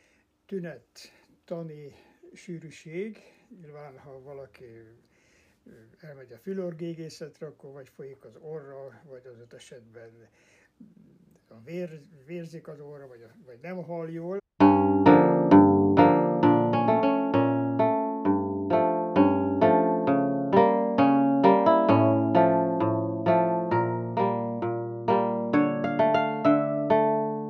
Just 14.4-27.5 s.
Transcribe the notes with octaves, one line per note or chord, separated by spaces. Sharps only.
G2 C#4
D3 F3 A#3
G2
D3 F3 A#3
A#2 D4
C#4
A3
C#4
A#2 C#4
A3
G2
F3 A3
G2 C#4
F3 A3
C#3
G3 A#3
C#3 C#4
G3 A#3
E4
A2 C#4
F3 A3
A2
F3 A3
A#2 A#4
G3 A#3
A#2
G3 A#3
D3 C#5
F5
A3
F5
D3 E5
A3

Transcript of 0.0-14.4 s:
tünettani sűrűség. Nyilván, ha valaki elmegy a fülorgégészetre, akkor vagy folyik az orra, vagy az esetben a vér, vérzik az orra, vagy, a, vagy nem hal jól.